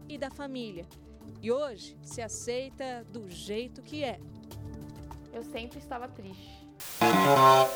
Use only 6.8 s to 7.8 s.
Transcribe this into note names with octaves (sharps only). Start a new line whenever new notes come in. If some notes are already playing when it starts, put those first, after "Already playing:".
A2
F#2
C#3
C3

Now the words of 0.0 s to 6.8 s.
e da família. E hoje se aceita do jeito que é. Eu sempre estava triste,